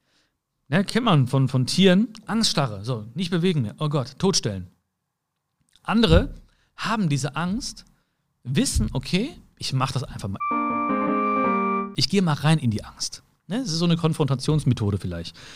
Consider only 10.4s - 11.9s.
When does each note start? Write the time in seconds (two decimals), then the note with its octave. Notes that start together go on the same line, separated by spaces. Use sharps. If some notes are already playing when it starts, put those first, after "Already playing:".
Already playing: D6
10.51 A#3 D4
10.70 A#3 D4
10.89 G#3 C4
11.01 D4
11.07 G#3 C4 D6
11.36 C4
11.44 G3 A#3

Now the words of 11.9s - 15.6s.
Ich gehe mal rein in die Angst. Ne? Das ist so eine Konfrontationsmethode vielleicht.